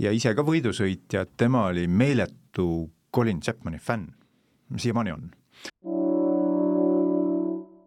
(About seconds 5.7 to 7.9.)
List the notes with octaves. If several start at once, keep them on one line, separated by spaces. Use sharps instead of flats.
F#3 D4 E4